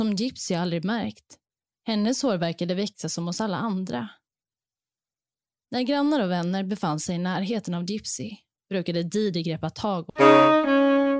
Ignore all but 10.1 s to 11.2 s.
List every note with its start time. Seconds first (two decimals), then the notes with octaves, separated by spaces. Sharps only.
10.19 C#3 D#4
10.66 C#4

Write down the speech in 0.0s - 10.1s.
som Gypsy aldrig märkt. Hennes hår verkade växa som hos alla andra. När grannar och vänner befann sig i närheten av Gypsy brukade Didi greppa tag